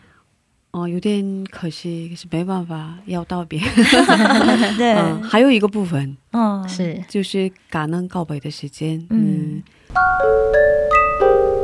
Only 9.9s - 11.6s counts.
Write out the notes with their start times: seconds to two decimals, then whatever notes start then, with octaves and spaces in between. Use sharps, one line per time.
9.95 F#5 C#6 F6 F#6
10.20 A4 C#5
10.54 D5 G#6 A6
10.91 D#6 B6 E7
11.20 G4 G#4 A#4 C5 G5